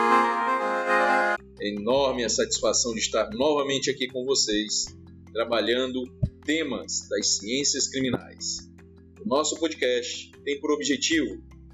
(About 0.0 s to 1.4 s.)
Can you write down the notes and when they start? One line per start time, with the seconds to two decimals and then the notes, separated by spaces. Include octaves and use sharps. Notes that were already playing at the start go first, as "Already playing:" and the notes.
Already playing: A#3 F4 G#4
0.10 C4 C5
0.23 A#4
0.31 G#4
0.35 A#4
0.47 C4 C5
0.59 G#3 C4 F4 G#4
0.89 D#5
0.99 D5
1.08 C4 C5